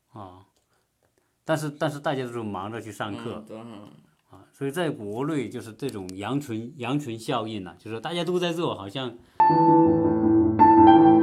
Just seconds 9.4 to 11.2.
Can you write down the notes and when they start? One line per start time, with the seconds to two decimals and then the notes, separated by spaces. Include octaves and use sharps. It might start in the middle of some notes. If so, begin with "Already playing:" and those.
Already playing: A5
9.49 E3
9.68 E3
9.85 A2
10.04 A2
10.23 A2
10.41 A2
10.59 A2 A5
10.77 A2
10.87 G5
10.95 E3